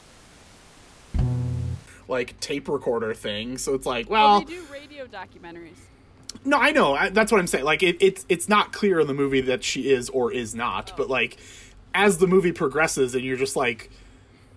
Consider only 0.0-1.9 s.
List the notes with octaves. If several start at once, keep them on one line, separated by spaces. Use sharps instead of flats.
F2 B2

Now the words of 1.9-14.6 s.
like tape recorder thing. So it's like, Well, well, they do radio documentaries. no, I know. I, that's what I'm saying. Like, it, it's it's not clear in the movie that she is or is not. But like, as the movie progresses, and you're just like,